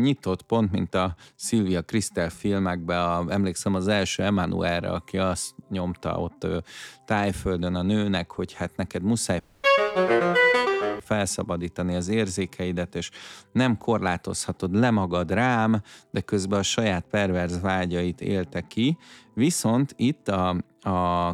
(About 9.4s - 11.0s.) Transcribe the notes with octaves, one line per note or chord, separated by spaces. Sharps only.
C#5
G#3
F#3
A#2
F3
B4
B3
G4
G#2